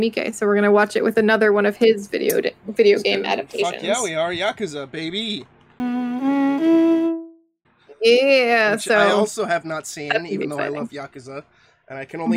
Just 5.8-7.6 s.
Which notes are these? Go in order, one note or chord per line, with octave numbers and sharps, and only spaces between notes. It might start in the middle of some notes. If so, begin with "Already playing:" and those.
Already playing: B3
C#4
E4